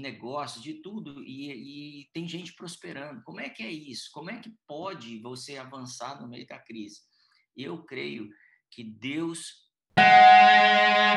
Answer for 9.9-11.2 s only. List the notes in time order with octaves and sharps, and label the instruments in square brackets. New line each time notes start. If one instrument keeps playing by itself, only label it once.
[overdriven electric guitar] G#3 [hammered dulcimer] F#5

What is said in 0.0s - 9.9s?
negócios, de tudo, e, e, tem gente prosperando. Como é que é isso? Como é que pode você avançar no meio da crise? Eu creio que Deus